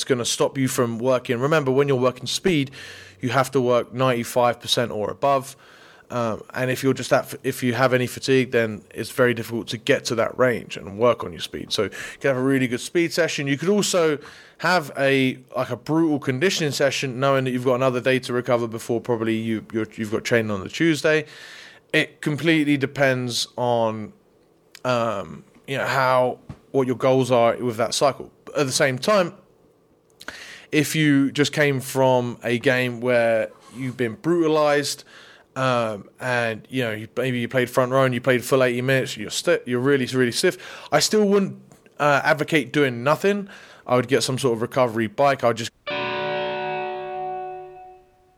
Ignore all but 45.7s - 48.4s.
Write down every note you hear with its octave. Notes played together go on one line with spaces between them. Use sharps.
F#4 D5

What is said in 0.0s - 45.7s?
going to stop you from working. Remember, when you're working speed, you have to work 95% or above. Um, and if you're just that, if you have any fatigue, then it's very difficult to get to that range and work on your speed. So you can have a really good speed session. You could also have a like a brutal conditioning session, knowing that you've got another day to recover before probably you you have got training on the Tuesday. It completely depends on um, you know how what your goals are with that cycle. But at the same time, if you just came from a game where you've been brutalized um, and you know, maybe you played front row and you played full 80 minutes. You're you're really really stiff. I still wouldn't uh, advocate doing nothing. I would get some sort of recovery bike. I would just